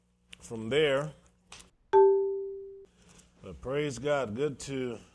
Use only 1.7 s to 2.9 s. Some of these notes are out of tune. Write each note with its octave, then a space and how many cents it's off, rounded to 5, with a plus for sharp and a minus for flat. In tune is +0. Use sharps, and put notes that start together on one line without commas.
G4 +0 A5 +5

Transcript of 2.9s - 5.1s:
But praise God, good to